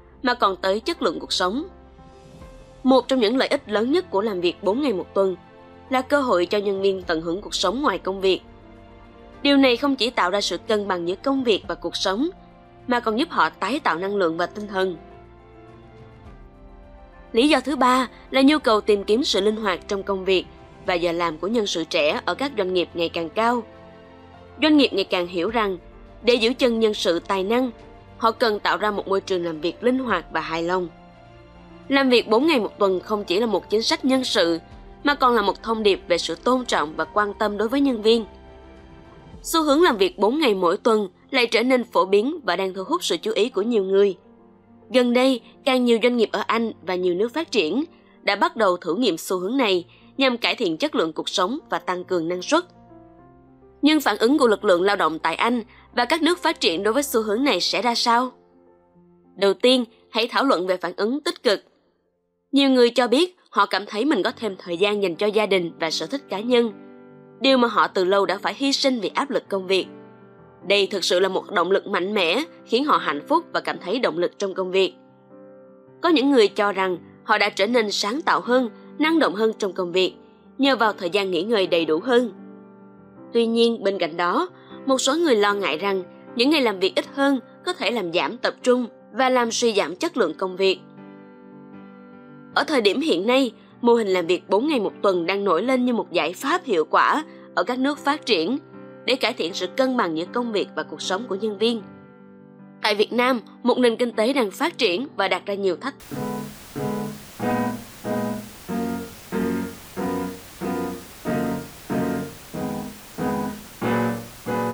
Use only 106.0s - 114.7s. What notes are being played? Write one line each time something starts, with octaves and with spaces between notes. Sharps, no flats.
D3 G#3 B3
D3 G#3 B3
A#2 G#3 B3 D#4
A#2 G#3 B3 D#4
F#2 F3 A#3
F#2 F3 A#3
F#2 F3 B3 F4 A#4
F#2 F3 B3 F4 A#4
F#2 D3 F3 A#3 D#4
F#2 D3 F3 A#3 D#4
F2 D#3 G#3 B3
F2 D#3 G#3 B3
A#2 F#3 D4 G#4 B4
A#2 F#3 D4 G#4 B4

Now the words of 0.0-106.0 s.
mà còn tới chất lượng cuộc sống. Một trong những lợi ích lớn nhất của làm việc 4 ngày một tuần là cơ hội cho nhân viên tận hưởng cuộc sống ngoài công việc. Điều này không chỉ tạo ra sự cân bằng giữa công việc và cuộc sống, mà còn giúp họ tái tạo năng lượng và tinh thần. Lý do thứ ba là nhu cầu tìm kiếm sự linh hoạt trong công việc và giờ làm của nhân sự trẻ ở các doanh nghiệp ngày càng cao. Doanh nghiệp ngày càng hiểu rằng để giữ chân nhân sự tài năng, họ cần tạo ra một môi trường làm việc linh hoạt và hài lòng. Làm việc 4 ngày một tuần không chỉ là một chính sách nhân sự, mà còn là một thông điệp về sự tôn trọng và quan tâm đối với nhân viên. Xu hướng làm việc 4 ngày mỗi tuần lại trở nên phổ biến và đang thu hút sự chú ý của nhiều người. Gần đây, càng nhiều doanh nghiệp ở Anh và nhiều nước phát triển đã bắt đầu thử nghiệm xu hướng này nhằm cải thiện chất lượng cuộc sống và tăng cường năng suất. Nhưng phản ứng của lực lượng lao động tại Anh và các nước phát triển đối với xu hướng này sẽ ra sao? Đầu tiên, hãy thảo luận về phản ứng tích cực. Nhiều người cho biết họ cảm thấy mình có thêm thời gian dành cho gia đình và sở thích cá nhân, điều mà họ từ lâu đã phải hy sinh vì áp lực công việc. Đây thực sự là một động lực mạnh mẽ khiến họ hạnh phúc và cảm thấy động lực trong công việc. Có những người cho rằng họ đã trở nên sáng tạo hơn, năng động hơn trong công việc nhờ vào thời gian nghỉ ngơi đầy đủ hơn. Tuy nhiên, bên cạnh đó, một số người lo ngại rằng những ngày làm việc ít hơn có thể làm giảm tập trung và làm suy giảm chất lượng công việc. Ở thời điểm hiện nay, mô hình làm việc 4 ngày một tuần đang nổi lên như một giải pháp hiệu quả ở các nước phát triển để cải thiện sự cân bằng giữa công việc và cuộc sống của nhân viên. Tại Việt Nam, một nền kinh tế đang phát triển và đặt ra nhiều thách